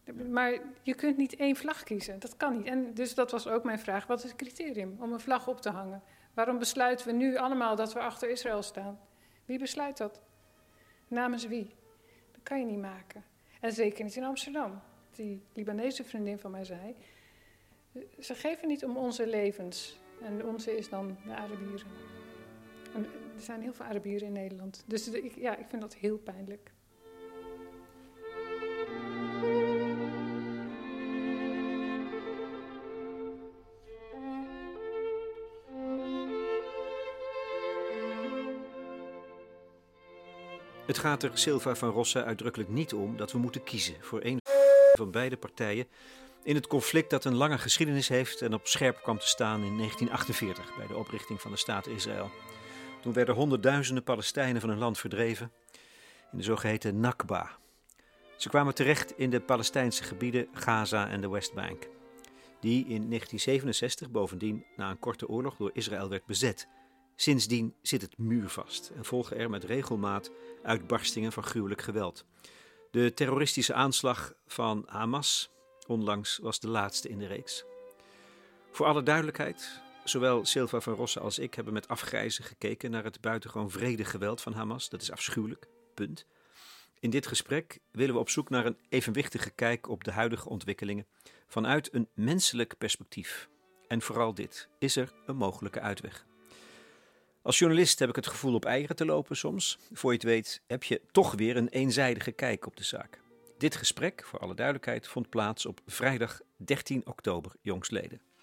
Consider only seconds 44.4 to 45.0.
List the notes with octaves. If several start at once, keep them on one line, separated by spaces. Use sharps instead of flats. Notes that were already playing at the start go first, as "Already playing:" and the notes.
C#5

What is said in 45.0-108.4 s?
van beide partijen in het conflict dat een lange geschiedenis heeft en op scherp kwam te staan in 1948 bij de oprichting van de staat Israël. Toen werden honderdduizenden Palestijnen van hun land verdreven in de zogeheten Nakba. Ze kwamen terecht in de Palestijnse gebieden Gaza en de Westbank, die in 1967 bovendien na een korte oorlog door Israël werd bezet. Sindsdien zit het muurvast en volgen er met regelmaat uitbarstingen van gruwelijk geweld. De terroristische aanslag van Hamas onlangs was de laatste in de reeks. Voor alle duidelijkheid, zowel Silva van Rossen als ik hebben met afgrijzen gekeken naar het buitengewoon vrede geweld van Hamas. Dat is afschuwelijk, punt. In dit gesprek willen we op zoek naar een evenwichtige kijk op de huidige ontwikkelingen vanuit een menselijk perspectief. En vooral dit: is er een mogelijke uitweg? Als journalist heb ik het gevoel op eieren te lopen soms. Voor je het weet heb je toch weer een eenzijdige kijk op de zaak. Dit gesprek, voor alle duidelijkheid, vond plaats op vrijdag 13 oktober jongstleden.